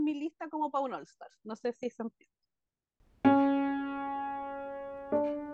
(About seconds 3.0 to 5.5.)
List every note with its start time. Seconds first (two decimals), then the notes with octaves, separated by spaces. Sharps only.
3.25 C#4
5.12 D4